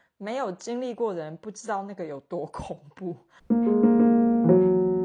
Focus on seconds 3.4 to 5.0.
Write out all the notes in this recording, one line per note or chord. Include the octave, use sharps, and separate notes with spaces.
A#3
G#3
A#3
A#3
E3
F#3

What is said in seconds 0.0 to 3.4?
没有经历过的人不知道那个有多恐怖。